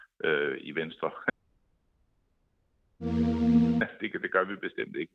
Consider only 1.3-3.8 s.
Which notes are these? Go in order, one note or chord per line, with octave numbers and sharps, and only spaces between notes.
E2 A#3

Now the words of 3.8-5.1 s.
det, det gør vi bestemt ikke.